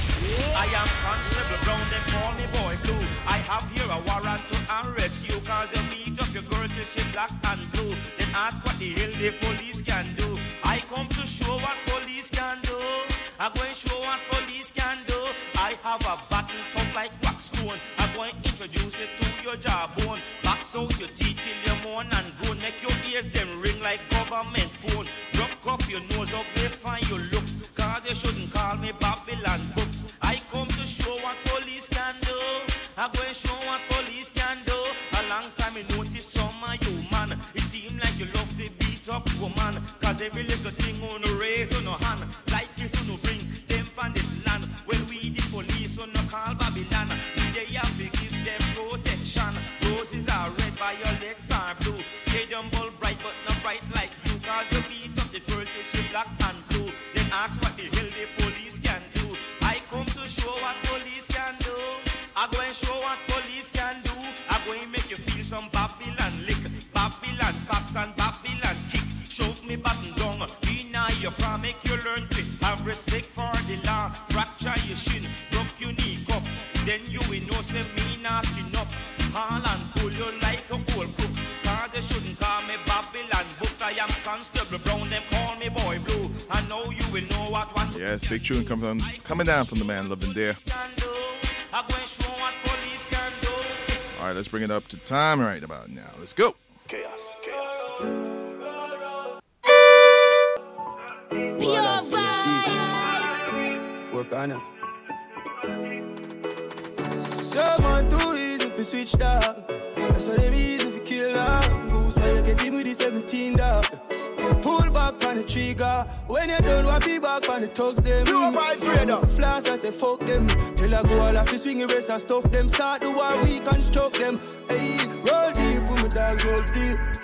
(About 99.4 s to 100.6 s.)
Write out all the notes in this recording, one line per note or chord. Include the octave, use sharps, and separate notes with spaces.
B4 D5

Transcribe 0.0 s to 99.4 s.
I am Constable Brown, they call me Boy Blue. I have here a warrant to arrest you cause you beat up your girl till she black and blue. Then ask what the hell the police can do. I come to show what police can do. I'm going to show what police can do. I have a battle tough like wax stone. I'm going to introduce it to your jawbone. Box out your teeth till you moan and groan. Make your ears them ring like government phone. Rock up your nose up, they find your looks. Cause you shouldn't call me Babylon books. I come to show what police can do. I'm going to show what police can do. A long time I notice some of you man. It seem like you love to beat up woman. Cause every little thing on the raise on no hand. Like this on no bring them from this land. On no call Babylon. They have to give them protection. Roses are red, violets are blue. Stadium ball bright but not bright like you. Cause you beat up the girl till she black and blue. Then ask what the hell the police can do. I come to show what police can do. I go and show what police can do. I go and make you feel some Babylon lick. Babylon fox and Babylon kick. Shove me button down. Deny your prom, make you learn to have respect for the law. Fracture your shin, broke your knee up. then you will know say me not skin up. Haul and pull you like a old crook. Cause they shouldn't call me Babylon books. I am Constable Brown, them call me Boy Blue. I know you will know what one Yes, big tune coming from, coming down from the man living there. can do. I go and show what police can do. All right, let's bring it up to time right about now. Let's go. Chaos, chaos. chaos.